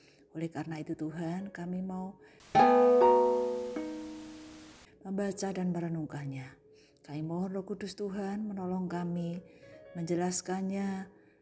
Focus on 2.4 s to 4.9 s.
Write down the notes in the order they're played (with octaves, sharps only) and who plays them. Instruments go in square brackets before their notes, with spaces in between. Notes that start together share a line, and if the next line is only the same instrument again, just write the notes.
[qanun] A3 B3 [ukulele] G5 G#5
[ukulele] F#4 A#5
D#4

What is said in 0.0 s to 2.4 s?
Oleh karena itu Tuhan, kami mau